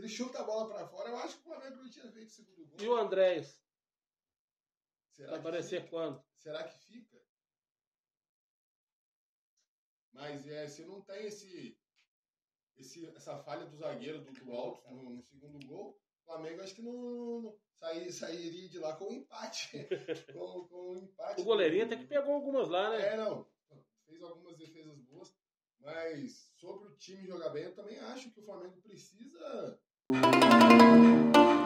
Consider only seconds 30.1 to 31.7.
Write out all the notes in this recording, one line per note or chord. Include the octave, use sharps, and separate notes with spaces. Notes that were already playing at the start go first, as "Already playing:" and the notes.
Already playing: C3
C3 E4
F4
A#2 E4
F4
E4
A#3 F4
E4
D#2
D#2
D4 F4